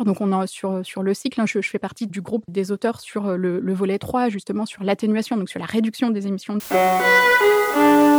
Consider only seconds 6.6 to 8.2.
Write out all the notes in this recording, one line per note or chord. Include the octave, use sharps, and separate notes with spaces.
F#3
B4
G#4
D4